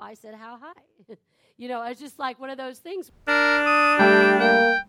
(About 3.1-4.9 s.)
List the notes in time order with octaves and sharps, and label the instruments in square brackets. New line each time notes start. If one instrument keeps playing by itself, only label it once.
[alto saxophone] D4 [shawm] A#4
[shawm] D#6
[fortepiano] G3 A3 [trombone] G4 [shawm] G5
[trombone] A#3 [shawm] G5